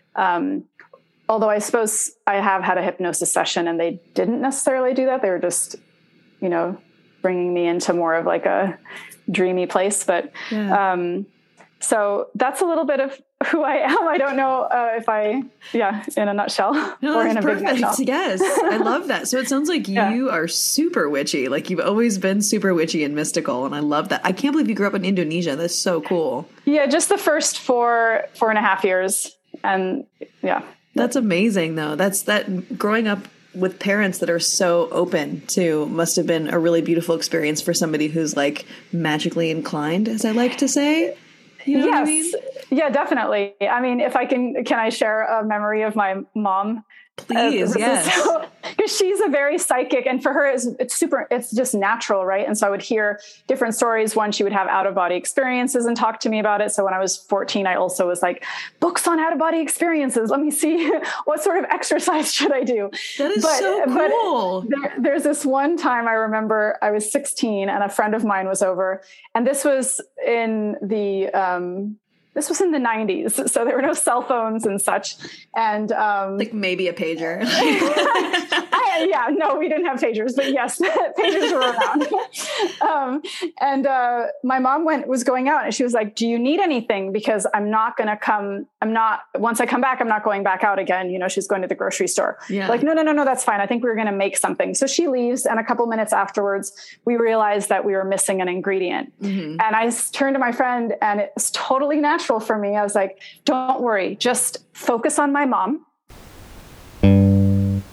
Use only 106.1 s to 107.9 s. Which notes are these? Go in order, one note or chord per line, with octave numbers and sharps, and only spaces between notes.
G2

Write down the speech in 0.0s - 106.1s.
Um, although I suppose I have had a hypnosis session and they didn't necessarily do that. They were just, you know, bringing me into more of like a dreamy place. But yeah. um, so that's a little bit of who I am. I don't know uh, if I, yeah, in a nutshell no, or in a perfect. big nutshell. Yes, I love that. So it sounds like yeah. you are super witchy. Like you've always been super witchy and mystical, and I love that. I can't believe you grew up in Indonesia. That's so cool. Yeah, just the first four four and a half years, and yeah, that's amazing. Though that's that growing up with parents that are so open to must have been a really beautiful experience for somebody who's like magically inclined, as I like to say. You know yes. I mean? Yeah, definitely. I mean, if I can, can I share a memory of my mom? Please, uh, yes. So, because she's a very psychic and for her it's, it's super it's just natural right? And so i would hear different stories. One she would have out of body experiences and talk to me about it. So when i was 14 i also was like books on out of body experiences. Let me see what sort of exercise should i do. That is but, so cool. there, there's this one time i remember i was 16 and a friend of mine was over. And this was in the um, this was in the 90s so there were no cell phones and such. And um, like maybe a pager. I, yeah no we didn't have pagers but yes pagers were around. Um, and uh, my mom went was going out and she was like do you need anything? Because i'm not going to come i'm not once i come back i'm not going back out again. You know she's going to the grocery store. Yeah. like no no no no that's fine. I think we are going to make something. So she leaves and a couple minutes afterwards we realized that we were missing an ingredient. Mm-hmm. and i turned to my friend and it's totally natural natural for me. I was like, don't worry, just focus on my mom.